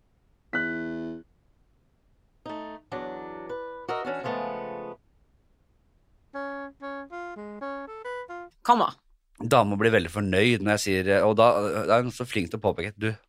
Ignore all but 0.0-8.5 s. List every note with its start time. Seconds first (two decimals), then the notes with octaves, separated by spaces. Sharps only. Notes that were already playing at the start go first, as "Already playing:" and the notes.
0.53 E2 F#6 B6
2.46 A3 D#4
2.92 E2 F#3 D4
3.49 B4
3.88 F#4 A#4 D#5 E5
4.05 E3 C#4 D4 F#4
4.23 C#3 F3 G#3 A3 B3
6.34 C#4
6.82 C#4
7.11 F4
7.36 G#3
7.61 C#4
7.88 A4
8.05 B4
8.29 F4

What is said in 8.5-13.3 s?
Kommer. Dama blir veldig fornøyd når jeg sier Og da er hun så flink til å påpeke Du,